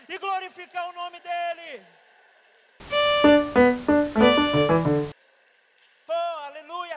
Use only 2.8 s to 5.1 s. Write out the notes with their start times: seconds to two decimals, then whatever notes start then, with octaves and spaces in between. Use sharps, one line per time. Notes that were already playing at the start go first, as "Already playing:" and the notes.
2.92 D5
3.24 D4
3.56 B3
3.88 D4
4.16 A3
4.21 B3 D5
4.37 D4
4.53 D3
4.69 E3
4.85 D3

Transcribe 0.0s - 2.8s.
e glorificar o nome dEle.